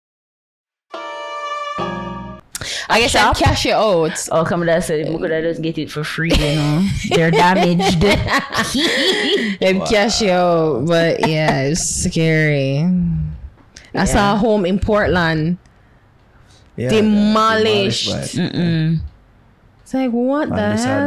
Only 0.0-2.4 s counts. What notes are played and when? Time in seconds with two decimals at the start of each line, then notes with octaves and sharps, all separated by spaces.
0.94 E4 A4 A#4 D5 D6
1.78 B1 F3 G3 D#4 C#5 G#5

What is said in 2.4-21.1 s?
I guess I shop? cash it out. oh come on, said we could have just get it for free, you know. They're damaged. Them cash it out, but yeah, it's scary. I saw a home in Portland Yeah, demolished. demolished, right. It's like what the this are, hell?